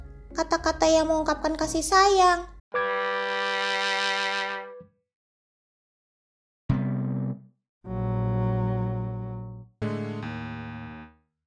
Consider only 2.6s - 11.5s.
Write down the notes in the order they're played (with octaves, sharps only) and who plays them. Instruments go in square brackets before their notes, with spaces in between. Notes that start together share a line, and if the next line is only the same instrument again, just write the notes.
[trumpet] G3 [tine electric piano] B4 D6 G#6
[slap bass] C3 G3 B3
[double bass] A#1 F#3
[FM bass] A2 [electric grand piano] D3 G#3 A3
[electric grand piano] D#2